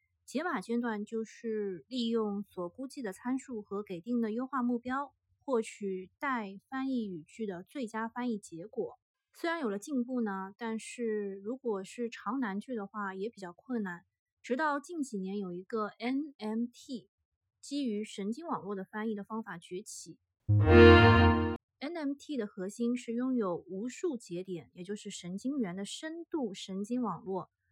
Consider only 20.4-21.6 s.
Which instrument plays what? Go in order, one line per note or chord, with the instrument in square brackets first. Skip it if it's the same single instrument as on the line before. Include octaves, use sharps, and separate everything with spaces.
[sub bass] G#2
[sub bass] F2 [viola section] D#3 A#3 F4
[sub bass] G#2
F2